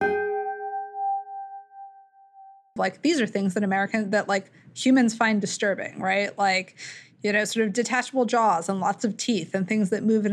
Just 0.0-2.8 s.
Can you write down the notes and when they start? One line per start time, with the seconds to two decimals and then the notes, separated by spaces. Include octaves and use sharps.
0.01 G#4 G5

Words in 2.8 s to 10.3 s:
like, these are things that American, that like humans find disturbing, right? Like, you know, sort of detachable jaws and lots of teeth and things that move in